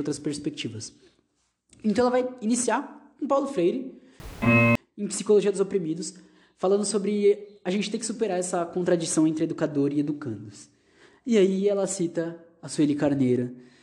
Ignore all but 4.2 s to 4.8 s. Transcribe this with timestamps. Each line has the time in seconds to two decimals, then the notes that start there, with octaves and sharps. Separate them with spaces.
4.42 A#2